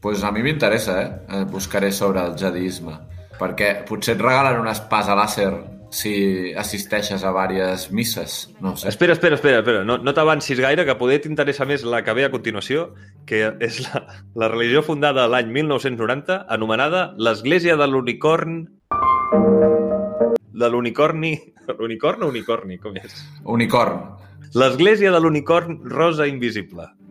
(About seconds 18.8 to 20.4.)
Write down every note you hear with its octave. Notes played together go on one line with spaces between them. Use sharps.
D6
C6
A2 G3 A#3 D#5
D#5
D#5
A#3 D5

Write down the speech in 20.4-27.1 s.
de l'Unicorni... L'Unicorn o Unicorni, com és? Unicorn. L'Església de l'Unicorn Rosa Invisible.